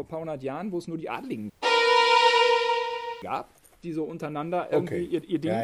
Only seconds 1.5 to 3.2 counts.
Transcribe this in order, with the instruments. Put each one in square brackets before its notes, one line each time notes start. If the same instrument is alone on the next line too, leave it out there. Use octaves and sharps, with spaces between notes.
[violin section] A#4 B4